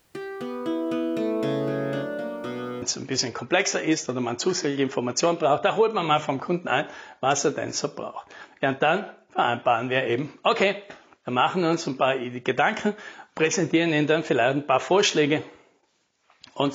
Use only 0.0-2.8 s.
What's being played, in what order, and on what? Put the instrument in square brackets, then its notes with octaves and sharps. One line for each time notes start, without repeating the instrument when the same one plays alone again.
[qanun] G4
B3
E4
B3
A3
C#3
F#3
D4
A#3
B2